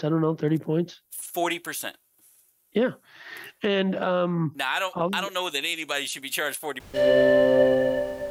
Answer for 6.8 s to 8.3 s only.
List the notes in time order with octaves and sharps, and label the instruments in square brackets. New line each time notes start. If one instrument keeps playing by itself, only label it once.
[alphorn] C3 [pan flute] D5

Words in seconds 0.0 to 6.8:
I don't know, 30 points. Forty percent. Yeah. And um, Now I don't I'll- I don't know that anybody should be charged forty